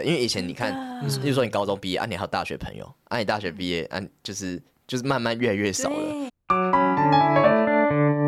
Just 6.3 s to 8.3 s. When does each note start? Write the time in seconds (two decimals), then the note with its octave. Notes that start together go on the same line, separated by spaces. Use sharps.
6.50 F#3 D6
6.73 C#4 B5
6.97 D3 A5
7.12 G#5
7.21 E4
7.36 C#5
7.44 A3 D5
7.67 D4
7.91 D3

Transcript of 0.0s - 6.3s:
因为以前你看，比如说你高中毕业啊，你还有大学朋友啊，你大学毕业啊，就是就是慢慢越来越少了。